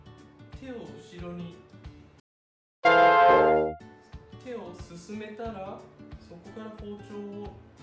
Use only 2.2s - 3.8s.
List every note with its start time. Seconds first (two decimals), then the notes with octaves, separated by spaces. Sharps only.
2.85 E3 G#4 A4 C5 F5
3.29 D#2